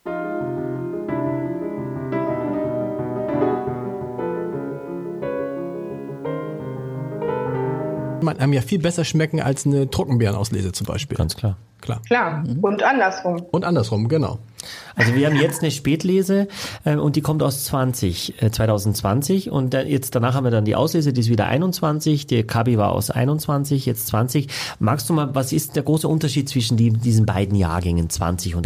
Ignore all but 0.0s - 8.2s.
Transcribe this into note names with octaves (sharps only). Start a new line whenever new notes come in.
F3 D#4 F4
G#3
C3
C3
F3
G#3
C3 D4 E4
C3
F3
G#3
C3
C3
G3 E4
B2 D#4
D4
G3
D#4
B2
G3
B2
G3 D#4
B2 D4 E4
F#4 G#4
G3
B2
G3
B2
F3 A4 B4
G#3
C#3
C#3
F3
G#3
C#3 B4 C#5
C#3
F3
G#3
C#3
C#3
D#3 A#4 C5
G#3
C3
C3
D#3
G#3
A#4
C3 A4 B4
C3
G4 A4
D#3
G#3 D#4
C3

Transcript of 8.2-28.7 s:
man einem ja viel besser schmecken als eine Trockenbeerenauslese zum Beispiel. Ganz klar. Klar. Klar. Mhm. Und andersrum. Und andersrum, genau. Also wir haben jetzt eine Spätlese äh, und die kommt aus 20, äh, 2020 und dann, jetzt danach haben wir dann die Auslese, die ist wieder 21, der Kabi war aus 21, jetzt 20. Magst du mal, was ist der große Unterschied zwischen die, diesen beiden Jahrgängen 20 und